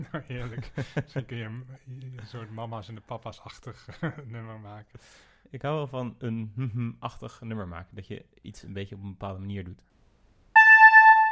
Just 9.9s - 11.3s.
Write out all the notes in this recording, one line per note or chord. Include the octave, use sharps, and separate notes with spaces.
A5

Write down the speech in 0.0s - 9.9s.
Nou, heerlijk. Misschien kun je een, een soort mama's en de papa's-achtig nummer maken. Ik hou wel van een hm-hm-achtig nummer maken. Dat je iets een beetje op een bepaalde manier doet.